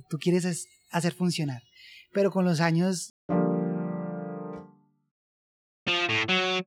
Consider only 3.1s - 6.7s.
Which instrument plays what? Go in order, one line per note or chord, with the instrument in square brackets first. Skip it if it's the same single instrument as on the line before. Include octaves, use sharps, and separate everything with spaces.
[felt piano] D3 F3 G3 A#3
[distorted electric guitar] F3
A2
F#3